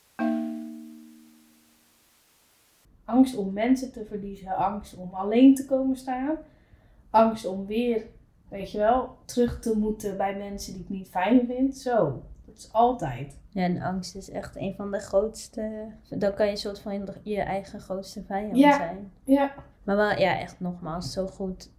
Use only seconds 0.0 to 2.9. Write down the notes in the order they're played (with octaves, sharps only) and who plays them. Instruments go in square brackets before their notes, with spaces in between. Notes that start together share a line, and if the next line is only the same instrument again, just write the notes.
[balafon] A#3 D#4 E5 F5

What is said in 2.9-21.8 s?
Angst om mensen te verliezen, angst om alleen te komen staan, angst om weer, weet je wel, terug te moeten bij mensen die ik niet fijn vind. Zo, dat is altijd. Ja, en angst is echt een van de grootste... Dan kan je een soort van je eigen grootste vijand Ja. zijn. Ja, Maar wel, ja, echt nogmaals, zo goed.